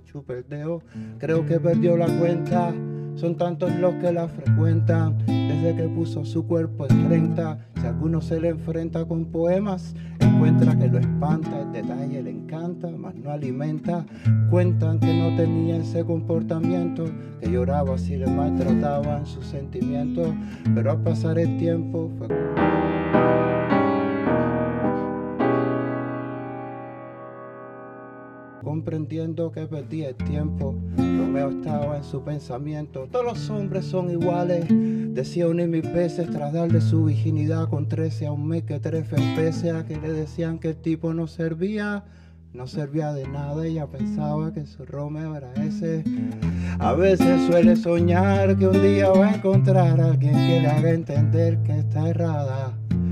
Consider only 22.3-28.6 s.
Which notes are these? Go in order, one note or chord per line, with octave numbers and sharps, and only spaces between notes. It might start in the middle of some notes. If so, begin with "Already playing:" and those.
Already playing: D#2 C#3 E3 G#3
E2 D#3 G3
E2 B2 G3 B3 D#4
G#2 G3 C#4
E2 B2 A#3 D#4
D#3 G3 B3
B2 G#3 C#4 E4 G4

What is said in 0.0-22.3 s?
chupa el dedo. Creo que perdió la cuenta son tantos los que la frecuentan desde que puso su cuerpo en 30. Si alguno se le enfrenta con poemas, encuentra que lo espanta, el detalle le encanta, mas no alimenta. Cuentan que no tenía ese comportamiento, que lloraba si le maltrataban sus sentimientos. Pero al pasar el tiempo fue